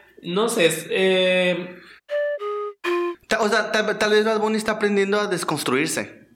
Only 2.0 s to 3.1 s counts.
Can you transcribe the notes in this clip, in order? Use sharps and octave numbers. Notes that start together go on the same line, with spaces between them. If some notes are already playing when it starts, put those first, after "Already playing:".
D5
G#4
F4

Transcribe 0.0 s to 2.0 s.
no sé, es, eh,